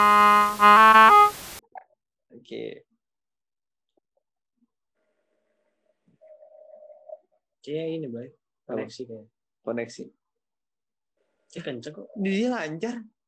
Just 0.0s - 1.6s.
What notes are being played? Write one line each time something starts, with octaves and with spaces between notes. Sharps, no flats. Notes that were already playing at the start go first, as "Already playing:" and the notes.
Already playing: G#3
G#3
A3
A3
G#4